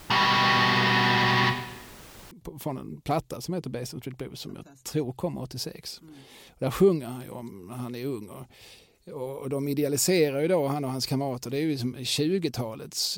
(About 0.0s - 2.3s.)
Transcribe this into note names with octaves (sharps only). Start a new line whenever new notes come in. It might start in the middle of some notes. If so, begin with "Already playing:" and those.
B2 G3